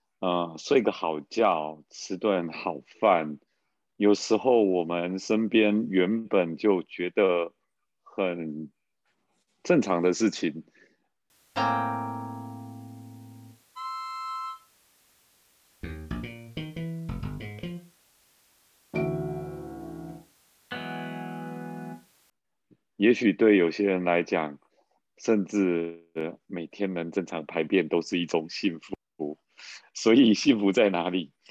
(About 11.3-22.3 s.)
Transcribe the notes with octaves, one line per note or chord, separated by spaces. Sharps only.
A2 A#3 C4 A#4 G5 G#5
C6 E6
D#2
A#1
A#2
D#3
E3
F1
G1
G#2
F3
A1 D2 F#4 E5 D7
E3 F#3 G#3 B3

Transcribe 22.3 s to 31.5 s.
也许对有些人来讲，甚至每天能正常排便都是一种幸福。所以幸福在哪里？